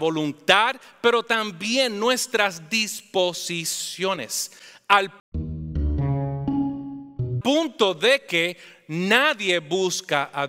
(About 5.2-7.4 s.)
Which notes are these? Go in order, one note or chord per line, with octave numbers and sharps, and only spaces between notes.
D#2
D2
C#3
C#4
B2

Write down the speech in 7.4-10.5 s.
punto de que nadie busca a